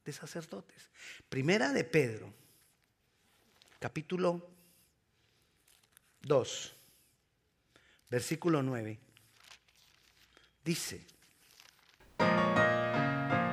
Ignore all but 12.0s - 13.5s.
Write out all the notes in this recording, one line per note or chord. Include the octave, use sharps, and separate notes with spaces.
A#2 F3 G#3 A#4
C#5
A#2 A#3 D#5
C#3 A#3
A#2 F3 A#3 F5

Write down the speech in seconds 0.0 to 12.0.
de sacerdotes. Primera de Pedro, capítulo 2, versículo 9. Dice,